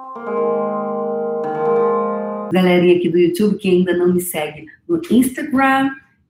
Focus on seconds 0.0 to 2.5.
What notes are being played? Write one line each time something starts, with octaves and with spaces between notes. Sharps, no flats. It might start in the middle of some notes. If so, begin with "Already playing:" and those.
Already playing: C4
A#3
G#3
D#3
D#3
F3
G#3
F3